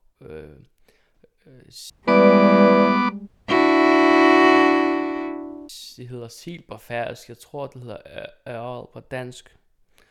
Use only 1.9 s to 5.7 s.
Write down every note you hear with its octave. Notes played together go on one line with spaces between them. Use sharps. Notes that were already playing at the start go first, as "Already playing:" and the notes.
E3 G3 G#3 B3 B4 D5 D6
D4 E4 F#4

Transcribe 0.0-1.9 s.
øh, øh,